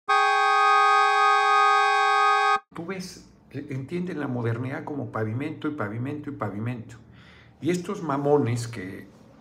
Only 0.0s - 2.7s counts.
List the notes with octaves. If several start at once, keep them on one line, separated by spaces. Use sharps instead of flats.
G#4 G5 C#6 D#6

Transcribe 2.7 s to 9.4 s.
Tú ves, entienden la modernidad como pavimento y pavimento y pavimento. Y estos mamones que